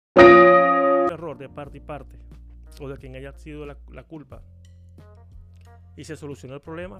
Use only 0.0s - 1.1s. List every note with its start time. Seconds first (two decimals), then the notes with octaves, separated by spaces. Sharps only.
0.16 F3 C#4 F4 D#6 A#6 D7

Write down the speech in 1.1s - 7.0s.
error de parte y parte, o de quien haya sido la, la culpa, y se solucionó el problema,